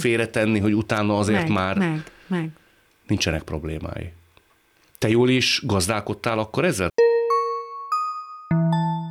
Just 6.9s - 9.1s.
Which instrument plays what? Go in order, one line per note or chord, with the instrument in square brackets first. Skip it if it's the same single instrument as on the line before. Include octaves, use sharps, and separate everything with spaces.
[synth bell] A#4
C#6
D#6
E3
A5